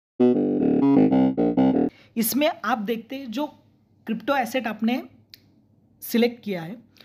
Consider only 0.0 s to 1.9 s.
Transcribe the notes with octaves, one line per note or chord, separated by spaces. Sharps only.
B2
G1
D1
C#3
G#1
C2
A#1
C2
D#1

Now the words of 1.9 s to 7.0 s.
इसमें आप देखते जो क्रिप्टो एसेट आपने सिलेक्ट किया है